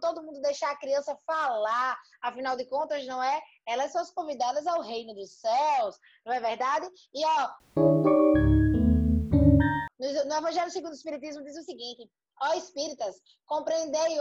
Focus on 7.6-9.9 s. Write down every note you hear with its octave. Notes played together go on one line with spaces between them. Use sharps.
D#3 D4 E4 G#4 C#5
D#4 G4 C#5 D5 C#6 D6
C#2 G#2 D#4 G#6
D#2 A3 B3
D#2 G#2 D3 C#4 D4
A#5 G6 A6 A#6